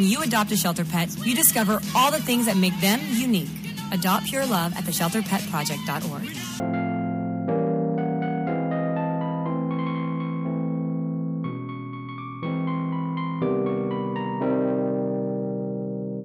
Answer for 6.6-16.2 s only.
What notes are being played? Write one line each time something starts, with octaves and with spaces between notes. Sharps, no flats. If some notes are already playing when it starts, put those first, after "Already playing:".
Already playing: A2 F3 A3 C4 F5
F5
E3 G3 A#3 C#4
F#5
F#5
E3 G#3 C4 F5
D#5
A5
B5
E3 A3 C4 C6
C#6
C6
C#6
C6
C#6
E3 A3 C4
B2 G#3 C#4 C#6
C#6
C#6
C#6
D6
E3 G#3 C4 C#6
C6
B5
C6
C3 D#3 G3 B3 D6
C#6
B5
A#5
C3 D#3 G3 C4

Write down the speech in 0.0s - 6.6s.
you adopt a shelter pet, you discover all the things that make them unique. Adopt Pure Love at theshelterpetproject.org.